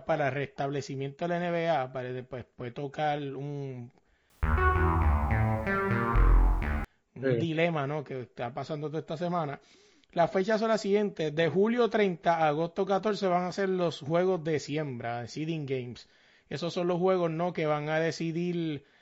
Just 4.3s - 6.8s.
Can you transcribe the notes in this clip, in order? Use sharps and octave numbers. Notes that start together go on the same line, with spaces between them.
D#2
F#4
E2
D2
A2
G3
A#2
F1
D2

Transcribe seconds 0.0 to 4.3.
para restablecimiento de la NBA, para después, después tocar un,